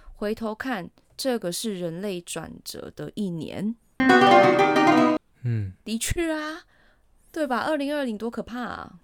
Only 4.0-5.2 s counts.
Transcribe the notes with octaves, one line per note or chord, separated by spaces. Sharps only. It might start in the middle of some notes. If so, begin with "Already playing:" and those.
Already playing: C4
B3 F#4
G4
G3 F4
D#3 F#4
D#3 G4
D#4 G4
F4
B3
E4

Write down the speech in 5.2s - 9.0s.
嗯，的确啊，对吧？二零二零多可怕啊！